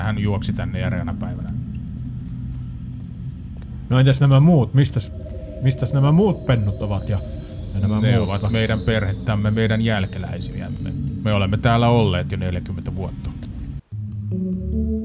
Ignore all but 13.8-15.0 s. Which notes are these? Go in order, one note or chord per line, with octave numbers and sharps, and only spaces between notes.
G#2
G#2
F#3
D2
A3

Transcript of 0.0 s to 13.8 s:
Hän juoksi tänne järeänä päivänä. No entäs nämä muut? Mistäs, mistäs nämä muut pennut ovat ja, ja nämä Ne muut? ovat meidän perhettämme, meidän jälkeläisiämme. Me olemme täällä olleet jo 40 vuotta.